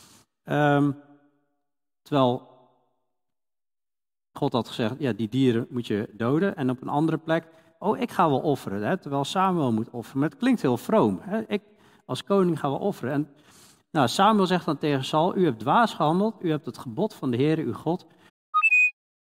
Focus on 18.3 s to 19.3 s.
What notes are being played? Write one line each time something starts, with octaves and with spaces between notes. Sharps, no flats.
D#6
E7
D#7